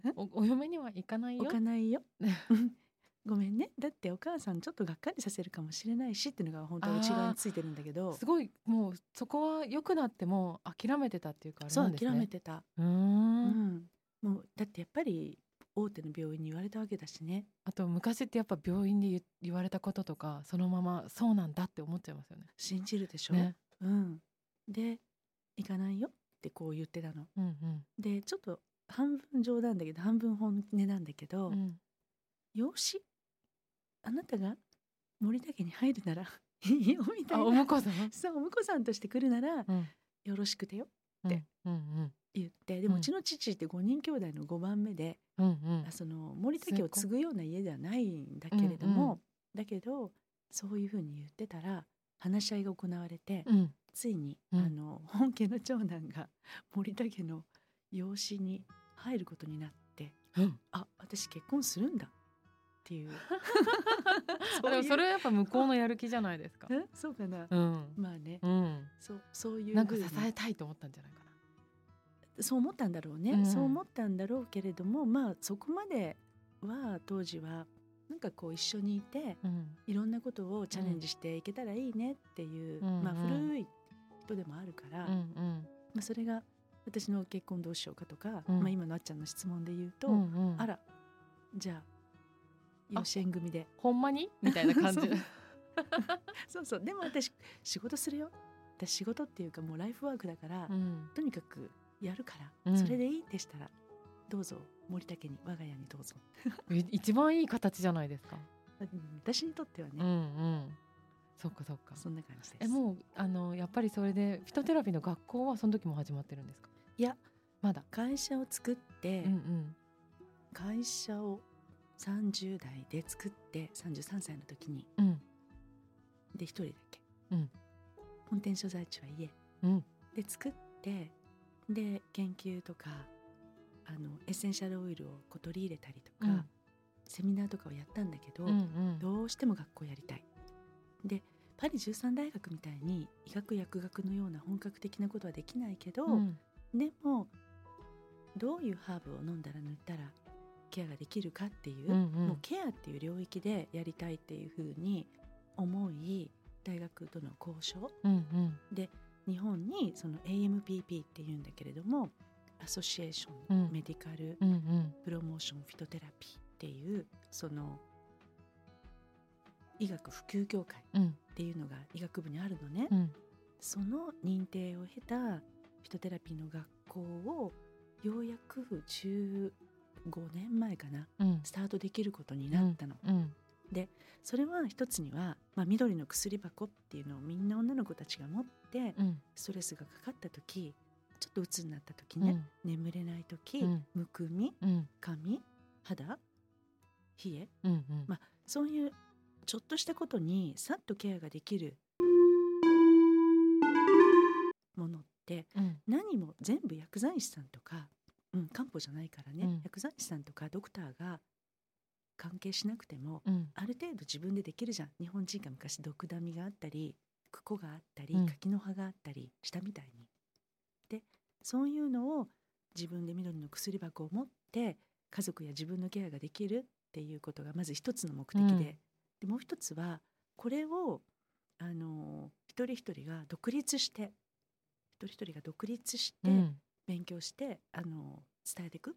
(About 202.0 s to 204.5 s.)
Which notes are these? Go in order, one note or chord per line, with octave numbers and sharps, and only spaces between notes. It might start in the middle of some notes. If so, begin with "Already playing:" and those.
Already playing: F4
E4
D4
E4
G4
E4
F4
F4